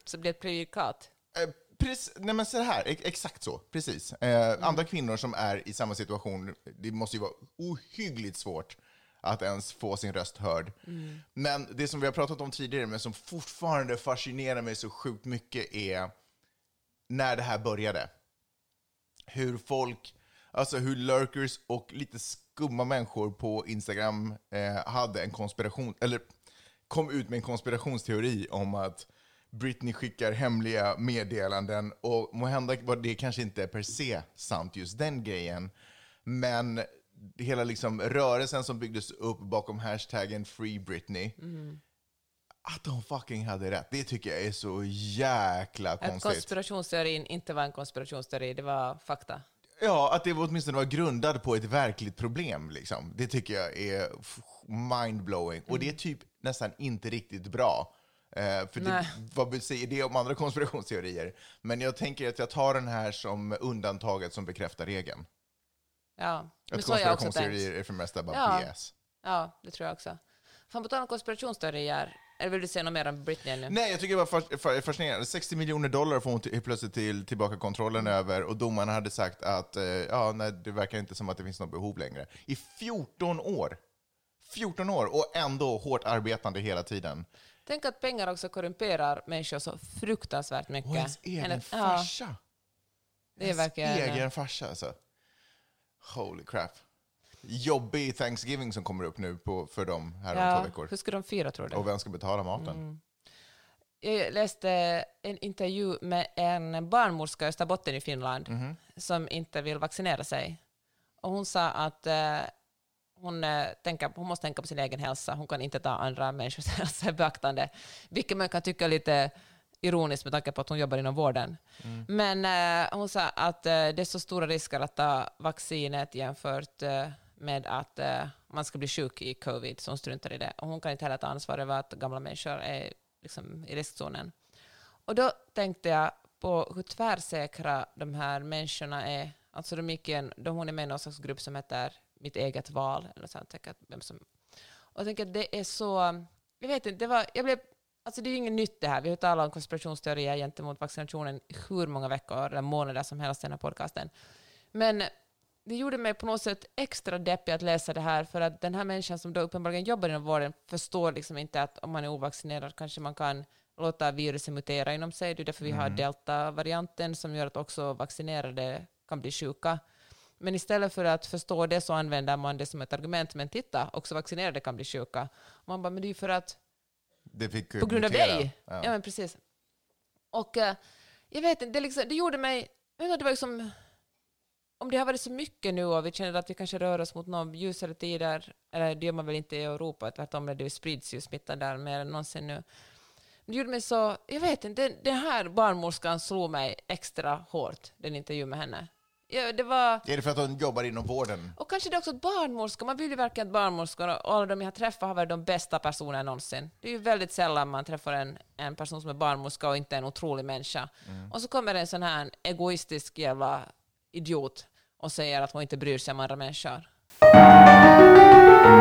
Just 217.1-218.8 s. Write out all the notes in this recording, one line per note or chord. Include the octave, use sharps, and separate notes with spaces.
D#5
G2 D#3 F#5
F#5
D5
D#4
F#4
G4
F#4
A4
A2 A#4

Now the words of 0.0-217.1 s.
Så det blir ett prejudikat? Eh, Precis, nej men så här, exakt så, precis. Eh, mm. Andra kvinnor som är i samma situation, det måste ju vara ohyggligt svårt att ens få sin röst hörd. Mm. Men det som vi har pratat om tidigare, men som fortfarande fascinerar mig så sjukt mycket är när det här började. Hur folk, alltså hur lurkers och lite skumma människor på Instagram eh, hade en konspiration, eller kom ut med en konspirationsteori om att Britney skickar hemliga meddelanden och måhända var det kanske inte per se sant just den grejen. Men hela liksom rörelsen som byggdes upp bakom hashtaggen Free Britney, mm. att de fucking hade rätt, det tycker jag är så jäkla konstigt. Att konspirationsteorin inte var en konspirationsteori, det var fakta. Ja, att det åtminstone var grundad på ett verkligt problem. Liksom. Det tycker jag är mindblowing. Mm. Och det är mm. typ nästan inte riktigt bra. Eh, för det, vad säger det om andra konspirationsteorier? Men jag tänker att jag tar den här som undantaget som bekräftar regeln. Ja, men att så har jag också tänkt. är för mesta bara ja. PS. Ja, det tror jag också. Fan, på tal om konspirationsteorier, eller vill du säga något mer om Britney nu? Nej, jag tycker det var fascinerande. 60 miljoner dollar får hon till, plötsligt till, tillbaka kontrollen mm. över och domarna hade sagt att eh, ja, nej, det verkar inte som att det finns något behov längre. I 14 år! 14 år och ändå hårt arbetande hela tiden. Tänk att pengar också korrumperar människor så fruktansvärt mycket. Och ens egen en, farsa. Ja, det är verkligen... egen farsa alltså. Holy crap. Jobbig Thanksgiving som kommer upp nu på, för dem här ja, om två veckor. Hur ska de fira tror du? Och vem ska betala maten? Mm. Jag läste en intervju med en barnmorska i Österbotten i Finland mm. som inte vill vaccinera sig. Och hon sa att eh, hon, eh, tänker, hon måste tänka på sin egen hälsa, hon kan inte ta andra människors hälsa i beaktande, vilket man kan tycka lite ironiskt med tanke på att hon jobbar inom vården. Mm. Men eh, hon sa att eh, det är så stora risker att ta vaccinet jämfört eh, med att eh, man ska bli sjuk i covid, så hon struntar i det. Och hon kan inte heller ta ansvar över att gamla människor är liksom, i riskzonen. Och då tänkte jag på hur tvärsäkra de här människorna är. Alltså de gick en, de, hon är med i någon slags grupp som heter Mitt eget val. Eller så, jag vem som, och jag tänker att det är så... Jag vet inte, det var, jag blev Alltså det är ju inget nytt det här. Vi har talat om konspirationsteorier gentemot vaccinationen hur många veckor eller månader som helst i den här podcasten. Men det gjorde mig på något sätt extra deppig att läsa det här, för att den här människan som då uppenbarligen jobbar inom vården förstår liksom inte att om man är ovaccinerad kanske man kan låta viruset mutera inom sig. Det är därför vi har mm. delta-varianten som gör att också vaccinerade kan bli sjuka. Men istället för att förstå det så använder man det som ett argument. Men titta, också vaccinerade kan bli sjuka. Och man bara, men det är ju för att på grund av dig. Ja. ja. men precis. Och uh, jag vet inte, det, liksom, det gjorde mig... Jag vet det var liksom, om det har varit så mycket nu och vi känner att vi kanske rör oss mot några ljusare tider, eller det gör man väl inte i Europa, tvärtom, det sprids ju smitta där mer än någonsin nu. Men det gjorde mig så... Jag vet inte, den här barnmorskan slog mig extra hårt, den intervjun med henne. Ja, det var... Är det för att hon jobbar inom vården? Och kanske det är också barnmorskor. Man vill ju verkligen att barnmorskor och alla de jag träffat har varit de bästa personerna någonsin. Det är ju väldigt sällan man träffar en, en person som är barnmorska och inte en otrolig människa. Mm. Och så kommer en sån här egoistisk jävla idiot och säger att hon inte bryr sig om andra människor.